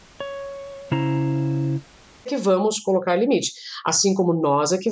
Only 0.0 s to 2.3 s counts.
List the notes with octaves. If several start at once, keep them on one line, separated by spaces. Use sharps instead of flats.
C#5
C#3 C#4 E4 C5 A#5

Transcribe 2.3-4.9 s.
que vamos colocar limite. Assim como nós é que